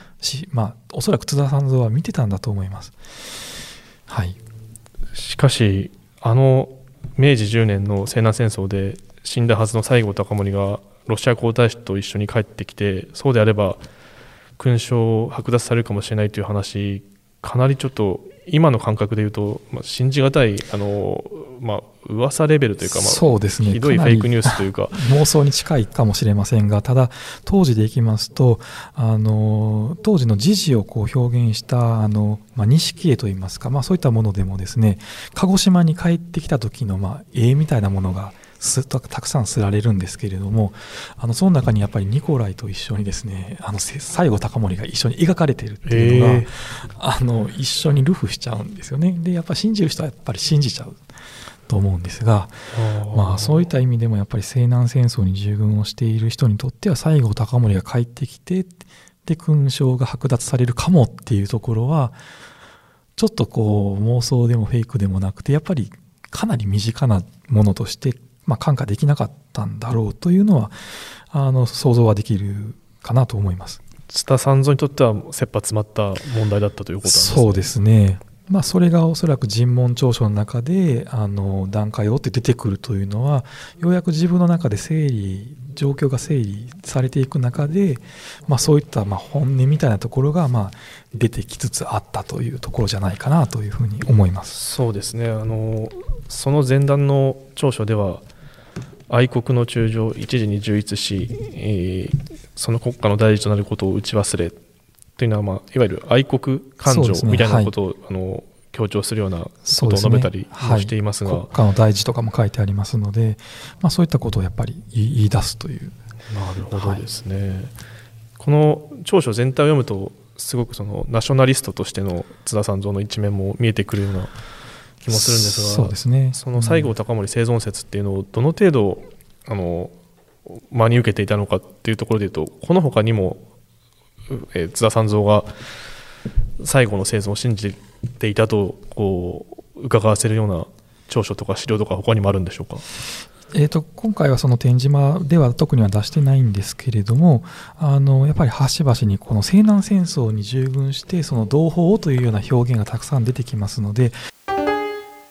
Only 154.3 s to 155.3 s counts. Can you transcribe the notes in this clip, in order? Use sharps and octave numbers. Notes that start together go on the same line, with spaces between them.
G4
D4
G#4